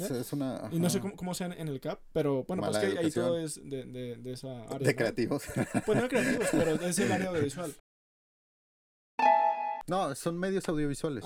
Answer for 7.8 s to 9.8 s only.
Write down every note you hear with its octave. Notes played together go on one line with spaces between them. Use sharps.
E5 G#5 A5